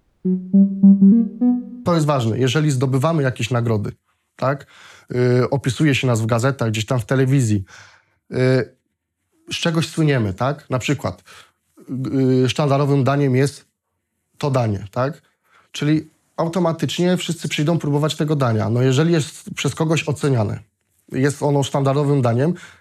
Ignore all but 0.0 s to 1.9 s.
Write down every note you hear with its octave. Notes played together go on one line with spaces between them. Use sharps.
F#3
G3
G3
G3
A#3
B3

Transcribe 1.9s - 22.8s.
To jest ważne. Jeżeli zdobywamy jakieś nagrody, tak? Yy, opisuje się nas w gazetach, gdzieś tam w telewizji. Yy, z czegoś słyniemy, tak? Na przykład yy, sztandarowym daniem jest to danie, tak? Czyli automatycznie wszyscy przyjdą próbować tego dania. No jeżeli jest przez kogoś oceniane, jest ono sztandarowym daniem,